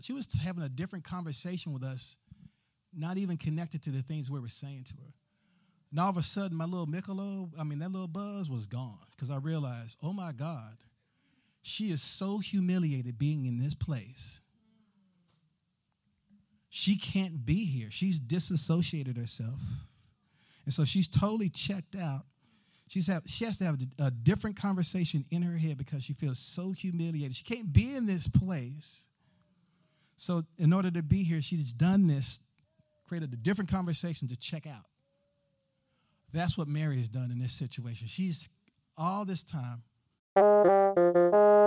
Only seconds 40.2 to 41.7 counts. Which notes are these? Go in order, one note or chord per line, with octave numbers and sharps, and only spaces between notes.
G3
G#3
F3
G3
F3
F3
G#3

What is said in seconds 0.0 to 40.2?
She was having a different conversation with us not even connected to the things we were saying to her. And all of a sudden, my little Michelob, I mean, that little buzz was gone because I realized, oh my God, she is so humiliated being in this place. She can't be here. She's disassociated herself. And so she's totally checked out. She's have, she has to have a different conversation in her head because she feels so humiliated. She can't be in this place. So, in order to be here, she's done this created a different conversation to check out. That's what Mary has done in this situation. She's all this time